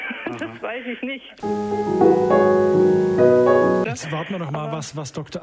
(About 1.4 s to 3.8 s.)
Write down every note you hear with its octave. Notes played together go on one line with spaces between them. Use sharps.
G#2 G#4
G#4
D#3 F#3 D#4
F#4 B4
G#2 G#4 C#5
D#3 F#3 D#4
B2 B4 D#5
G#4 C#5
F#3 C#4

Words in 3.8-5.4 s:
Ne? Jetzt warten wir noch mal, was, was Dr.